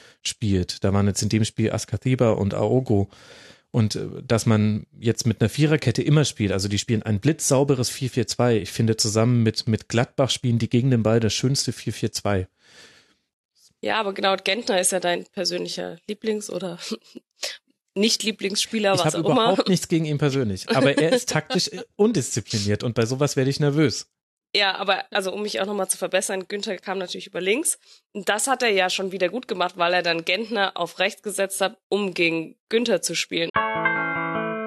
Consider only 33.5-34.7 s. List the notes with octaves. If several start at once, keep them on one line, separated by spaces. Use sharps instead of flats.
A3 C#5
E3
C5
C#4
E3
A3